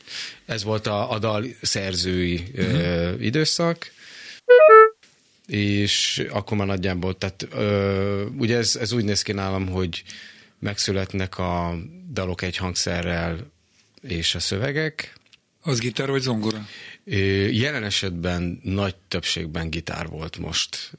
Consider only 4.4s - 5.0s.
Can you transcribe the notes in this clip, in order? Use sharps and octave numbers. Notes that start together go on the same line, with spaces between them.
B4
D#5
A4